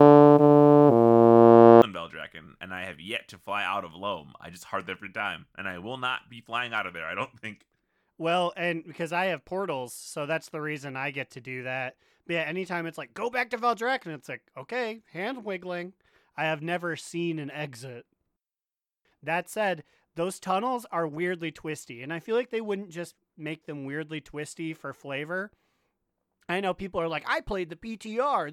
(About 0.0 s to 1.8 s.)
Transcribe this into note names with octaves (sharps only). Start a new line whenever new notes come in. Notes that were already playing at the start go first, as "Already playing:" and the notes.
Already playing: D3
D3
A#2